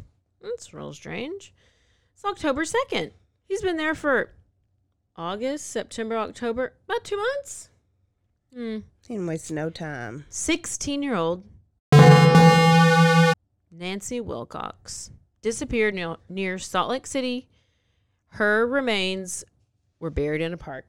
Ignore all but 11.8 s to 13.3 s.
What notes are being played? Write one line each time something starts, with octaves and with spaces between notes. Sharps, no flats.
D3
E3
E3